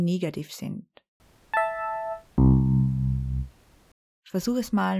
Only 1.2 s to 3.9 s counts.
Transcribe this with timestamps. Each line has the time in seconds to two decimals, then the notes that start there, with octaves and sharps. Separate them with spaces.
1.54 E5 A5
2.38 C2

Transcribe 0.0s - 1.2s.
negativ sind.